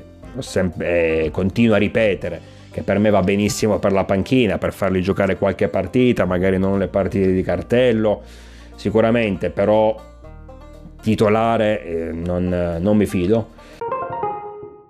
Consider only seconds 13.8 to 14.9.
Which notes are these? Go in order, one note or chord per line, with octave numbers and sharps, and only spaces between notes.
A#4
C5
F5
A#5
G#4